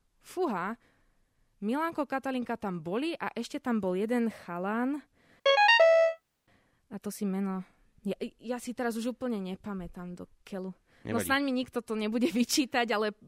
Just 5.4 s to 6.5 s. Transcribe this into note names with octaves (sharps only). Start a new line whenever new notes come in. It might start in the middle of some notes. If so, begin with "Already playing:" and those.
C#5
G#5
A#5
E5